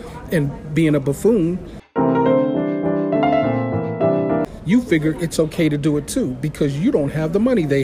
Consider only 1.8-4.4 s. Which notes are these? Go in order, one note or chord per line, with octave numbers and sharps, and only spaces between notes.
C3 E3 A3 C4 A#4
A#4
D3 A3 C4 C5
E3 G3 D4
E3 G3 D4
D3 A3 C4 E5
F5
E5
A#2 A3 C4
A2 E3 A#3
C3 E3 G3 D4 E5
E3 A#3 D4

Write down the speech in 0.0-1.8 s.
and being a buffoon.